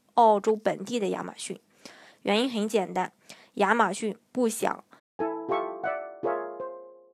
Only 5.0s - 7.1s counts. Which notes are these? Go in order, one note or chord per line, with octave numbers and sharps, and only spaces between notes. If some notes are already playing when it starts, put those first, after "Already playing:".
E4 A4 G#5
F4 G4 A4 E5 C#6
D5 E5 F#5
F4 G#4 A#4 C#5 E5
C5